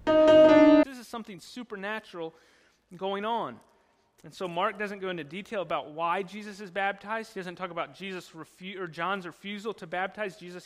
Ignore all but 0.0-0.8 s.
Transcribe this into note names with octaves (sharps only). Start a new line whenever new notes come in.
D#4
D#4
D#4
D4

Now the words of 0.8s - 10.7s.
This is something supernatural going on. And so Mark doesn't go into detail about why Jesus is baptized. He doesn't talk about Jesus refu- or John's refusal to baptize Jesus.